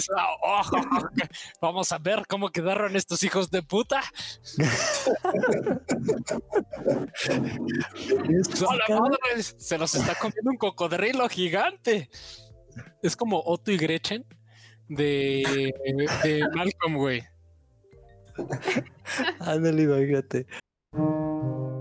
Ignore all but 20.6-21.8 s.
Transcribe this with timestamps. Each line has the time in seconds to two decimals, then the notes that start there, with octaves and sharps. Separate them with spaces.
20.94 D#3
21.41 C3